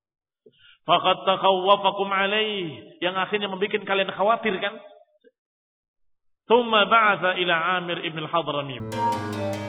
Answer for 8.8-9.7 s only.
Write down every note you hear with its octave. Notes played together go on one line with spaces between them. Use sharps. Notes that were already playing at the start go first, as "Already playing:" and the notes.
Already playing: A2
A#3 C4
G#2 G#3 A#3
G3 A3
G#3